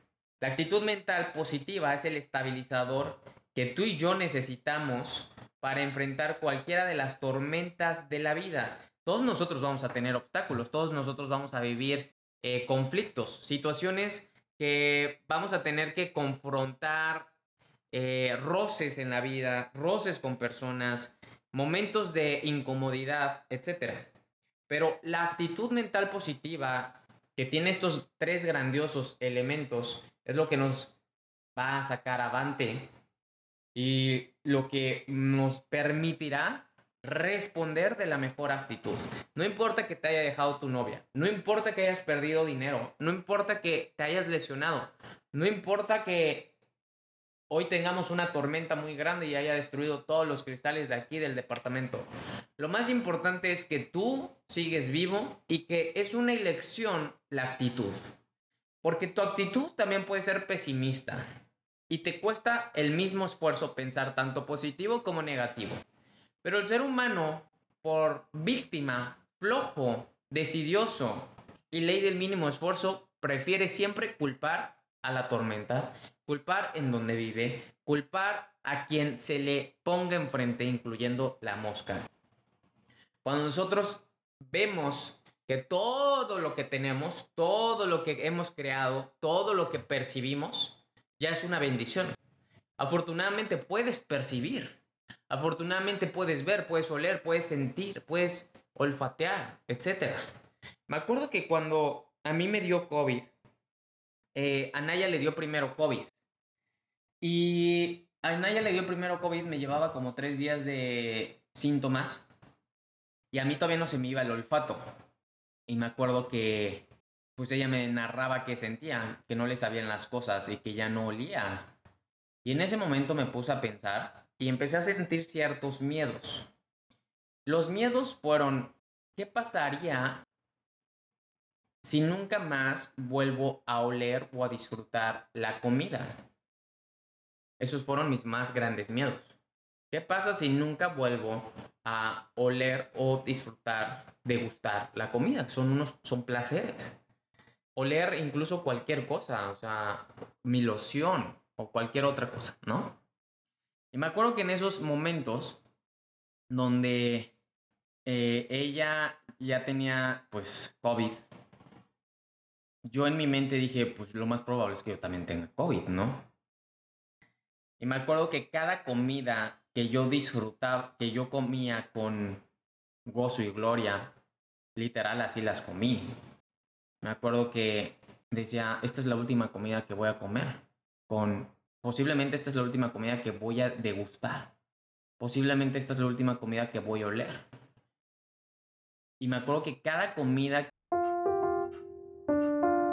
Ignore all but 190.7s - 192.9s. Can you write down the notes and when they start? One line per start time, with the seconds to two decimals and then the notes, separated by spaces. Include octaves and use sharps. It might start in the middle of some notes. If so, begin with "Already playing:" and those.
190.92 F4
191.26 G4
191.43 F4
192.28 D4
192.63 F4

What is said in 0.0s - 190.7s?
La actitud mental positiva es el estabilizador que tú y yo necesitamos para enfrentar cualquiera de las tormentas de la vida. Todos nosotros vamos a tener obstáculos, todos nosotros vamos a vivir eh, conflictos, situaciones que vamos a tener que confrontar eh, roces en la vida, roces con personas, momentos de incomodidad, etc. Pero la actitud mental positiva que tiene estos tres grandiosos elementos es lo que nos va a sacar avante y lo que nos permitirá responder de la mejor actitud. No importa que te haya dejado tu novia, no importa que hayas perdido dinero, no importa que te hayas lesionado, no importa que hoy tengamos una tormenta muy grande y haya destruido todos los cristales de aquí del departamento. Lo más importante es que tú sigues vivo y que es una elección la actitud. Porque tu actitud también puede ser pesimista y te cuesta el mismo esfuerzo pensar tanto positivo como negativo. Pero el ser humano, por víctima, flojo, decidioso y ley del mínimo esfuerzo, prefiere siempre culpar a la tormenta, culpar en donde vive, culpar a quien se le ponga enfrente, incluyendo la mosca. Cuando nosotros vemos que todo lo que tenemos, todo lo que hemos creado, todo lo que percibimos, ya es una bendición. Afortunadamente puedes percibir, afortunadamente puedes ver, puedes oler, puedes sentir, puedes olfatear, etc. Me acuerdo que cuando a mí me dio COVID, eh, a Naya le dio primero COVID. Y a Naya le dio primero COVID, me llevaba como tres días de síntomas. Y a mí todavía no se me iba el olfato. Y me acuerdo que pues ella me narraba que sentía, que no le sabían las cosas y que ya no olía. Y en ese momento me puse a pensar y empecé a sentir ciertos miedos. Los miedos fueron, ¿qué pasaría si nunca más vuelvo a oler o a disfrutar la comida? Esos fueron mis más grandes miedos. ¿Qué pasa si nunca vuelvo a oler o disfrutar, degustar la comida? Son unos, son placeres. Oler incluso cualquier cosa, o sea, mi loción o cualquier otra cosa, ¿no? Y me acuerdo que en esos momentos donde eh, ella ya tenía pues COVID, yo en mi mente dije, pues lo más probable es que yo también tenga COVID, ¿no? Y me acuerdo que cada comida que yo disfrutaba, que yo comía con gozo y gloria, literal así las comí. Me acuerdo que decía, esta es la última comida que voy a comer, con posiblemente esta es la última comida que voy a degustar, posiblemente esta es la última comida que voy a oler. Y me acuerdo que cada comida